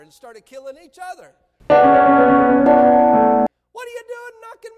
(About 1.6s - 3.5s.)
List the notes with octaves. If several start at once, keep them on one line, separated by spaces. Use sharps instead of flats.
D4 G#4 B4 F#5 A5
C#4
C#4
C#4
B3
C#4
B3
C#4
B3
E4 B4 D5 F#5 A5
A3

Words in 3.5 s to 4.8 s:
What are you doing knocking